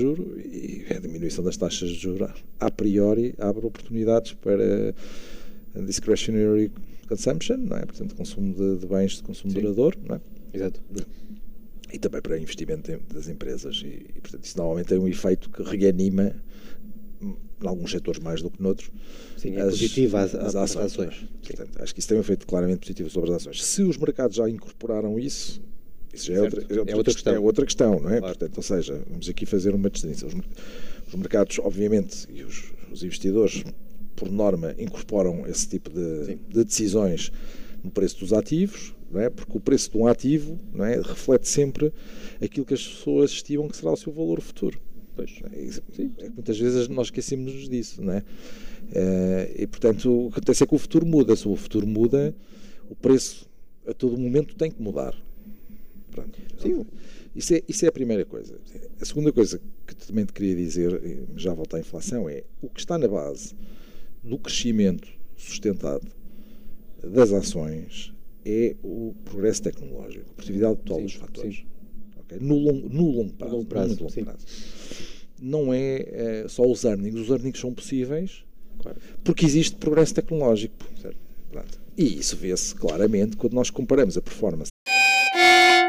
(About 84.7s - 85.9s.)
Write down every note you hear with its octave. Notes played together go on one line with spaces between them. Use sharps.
G5 D#7
F4 F#5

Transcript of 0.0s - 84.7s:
juro e a diminuição das taxas de juro a priori abre oportunidades para discretionary consumption, não é? portanto, consumo de, de bens de consumo Sim. duradouro, não é? Exato. E também para investimento das empresas. E, e, portanto, isso normalmente tem um efeito que reanima em alguns setores mais do que noutros. Sim, é as, positivo às, as ações. ações. Portanto, acho que isso tem um efeito claramente positivo sobre as ações. Se os mercados já incorporaram isso, isso já é outra, é, outra, é outra, questão. é outra questão, não é? Claro. Portanto, ou seja, vamos aqui fazer uma distinção. Os, os mercados, obviamente, e os, os, investidores, por norma, incorporam esse tipo de, de, decisões no preço dos ativos, não é? Porque o preço de um ativo, não é, reflete sempre aquilo que as pessoas estimam que será o seu valor futuro. Pois, é, é muitas vezes nós esquecemos disso, não é? é? E portanto, o que acontece é que o futuro muda. Se o futuro muda, o preço a todo momento tem que mudar. Pronto. Sim. Isso é, isso é a primeira coisa. A segunda coisa que também te queria dizer, já volta à inflação, é o que está na base do crescimento sustentado das ações é o progresso tecnológico, a produtividade total dos fatores. Okay? No, longo, no longo prazo. No longo prazo, no longo prazo. Não é, é, só os earnings. Os earnings são possíveis claro. porque existe progresso tecnológico. E isso vê-se claramente quando nós comparamos a performance